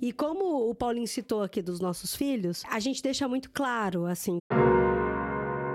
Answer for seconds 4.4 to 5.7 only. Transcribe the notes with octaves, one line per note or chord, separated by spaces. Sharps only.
C#2 B2 F#3 A#3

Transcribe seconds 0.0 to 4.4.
E como o Paulinho citou aqui dos nossos filhos, a gente deixa muito claro, assim,